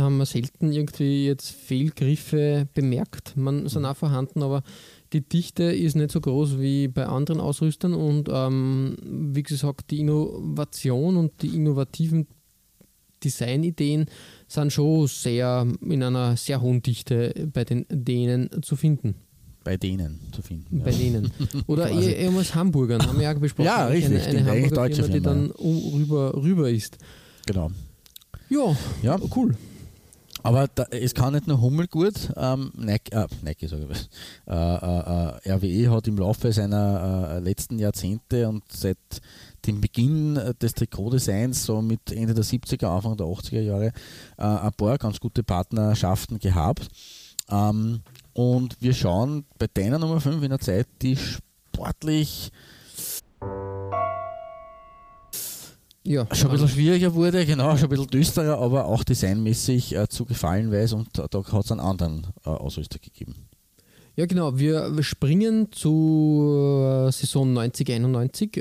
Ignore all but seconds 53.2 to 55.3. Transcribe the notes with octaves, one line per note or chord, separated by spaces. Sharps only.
G2
E5 F5 C#6